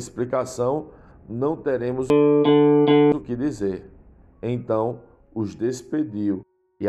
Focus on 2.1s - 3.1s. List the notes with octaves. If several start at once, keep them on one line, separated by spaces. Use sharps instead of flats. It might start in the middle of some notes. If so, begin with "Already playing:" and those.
Already playing: D3
D3
D3